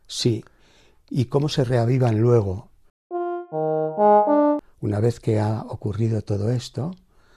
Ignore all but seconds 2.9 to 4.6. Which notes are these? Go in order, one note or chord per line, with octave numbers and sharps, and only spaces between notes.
F4
D#3
G#3
D4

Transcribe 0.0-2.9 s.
Sí. Y cómo se reavivan luego,